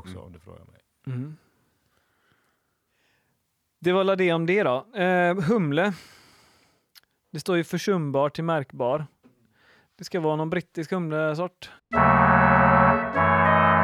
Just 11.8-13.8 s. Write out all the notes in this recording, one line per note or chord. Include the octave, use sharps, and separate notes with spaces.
D#2 C#3 F#3 A3 E5
F#2 E3 A3 C#5
D#5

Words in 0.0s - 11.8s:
också om du frågar mig. Mm. Det var väl det om det då. Eh, humle. Det står ju försumbar till märkbar. Det ska vara någon brittisk humlesort